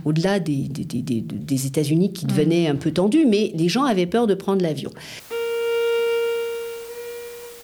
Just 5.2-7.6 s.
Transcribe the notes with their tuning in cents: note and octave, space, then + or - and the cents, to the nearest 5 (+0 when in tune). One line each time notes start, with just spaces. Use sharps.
A#4 +0
A#4 +35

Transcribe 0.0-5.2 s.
au-delà des, des- des- des- des États-Unis qui devenaient un peu tendus, mais les gens avaient peur de prendre l'avion.